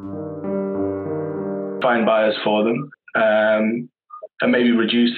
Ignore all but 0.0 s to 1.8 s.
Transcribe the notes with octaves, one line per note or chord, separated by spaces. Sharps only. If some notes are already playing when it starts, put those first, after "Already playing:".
Already playing: G2
D#3
G3
G2
D#3
G3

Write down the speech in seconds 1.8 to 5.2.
find buyers for them um, and maybe reduce